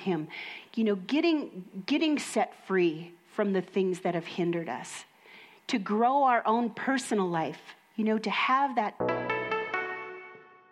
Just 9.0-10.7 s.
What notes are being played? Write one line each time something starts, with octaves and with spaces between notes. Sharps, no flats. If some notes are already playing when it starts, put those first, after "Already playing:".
Already playing: B1 B2 F#3
E4
A4
A4
F#4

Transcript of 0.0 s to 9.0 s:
Him, you know, getting, getting set free from the things that have hindered us, to grow our own personal life, you know, to have that